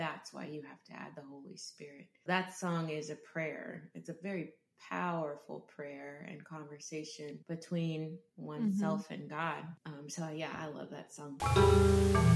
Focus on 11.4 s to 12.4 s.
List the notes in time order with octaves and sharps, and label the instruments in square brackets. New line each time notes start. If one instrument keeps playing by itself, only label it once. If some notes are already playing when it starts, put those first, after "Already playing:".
[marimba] E2 A2 C3
[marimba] C3 G#4 [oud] G3
[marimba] A#2 E3 A5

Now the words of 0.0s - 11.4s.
that's why you have to add the holy spirit. That song is a prayer. It's a very powerful prayer and conversation between oneself and god um so yeah i love that song